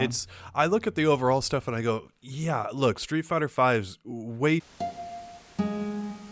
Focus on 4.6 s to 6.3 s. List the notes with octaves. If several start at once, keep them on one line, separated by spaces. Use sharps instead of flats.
F5
G#3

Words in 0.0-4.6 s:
it's. I look at the overall stuff and I go, yeah, look, Street Fighter V's way